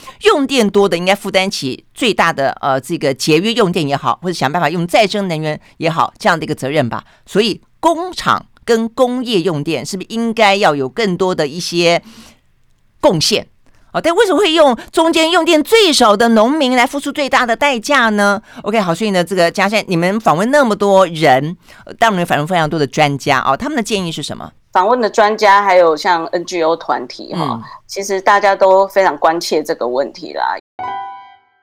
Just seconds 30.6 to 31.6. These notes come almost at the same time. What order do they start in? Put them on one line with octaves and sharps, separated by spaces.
F#5 B5 G5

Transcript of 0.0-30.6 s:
用电多的应该负担起最大的呃这个节约用电也好，或者想办法用再生能源也好，这样的一个责任吧。所以工厂跟工业用电是不是应该要有更多的一些贡献？哦，但为什么会用中间用电最少的农民来付出最大的代价呢？OK，好，所以呢，这个嘉轩，你们访问那么多人，当然访问非常多的专家哦，他们的建议是什么？访问的专家还有像 NGO 团体哈，其实大家都非常关切这个问题啦。